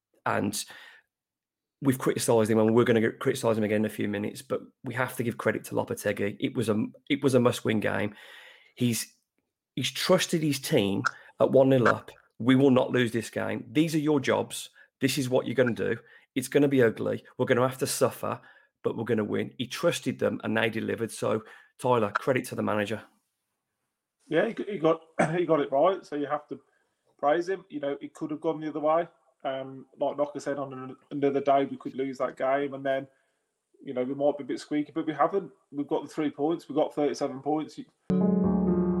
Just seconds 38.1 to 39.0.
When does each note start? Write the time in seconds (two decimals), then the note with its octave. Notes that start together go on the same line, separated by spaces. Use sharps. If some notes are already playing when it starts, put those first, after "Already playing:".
Already playing: D3 F#3
38.21 G#3
38.44 D2
38.67 F3